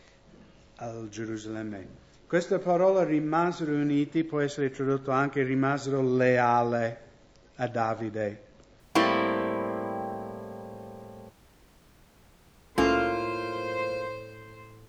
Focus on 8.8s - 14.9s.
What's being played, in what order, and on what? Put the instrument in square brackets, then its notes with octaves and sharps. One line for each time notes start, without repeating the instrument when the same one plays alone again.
[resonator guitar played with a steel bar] A2 G3 A#3 C4 E4
[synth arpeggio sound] C2 C#4 A#4 [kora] A2 [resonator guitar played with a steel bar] A#3 F4 [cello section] C5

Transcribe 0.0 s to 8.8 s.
al Gerusalemme. Questa parola rimasero uniti può essere tradotto anche rimasero leale a Davide.